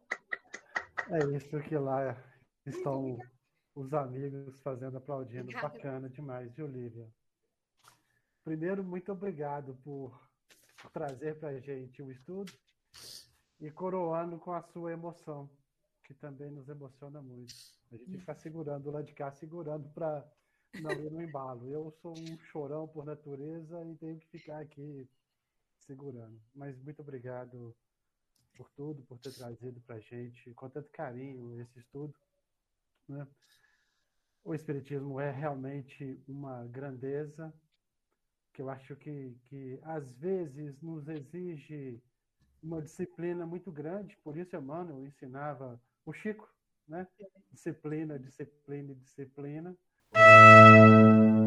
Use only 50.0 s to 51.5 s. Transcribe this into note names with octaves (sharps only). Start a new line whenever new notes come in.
A2 E5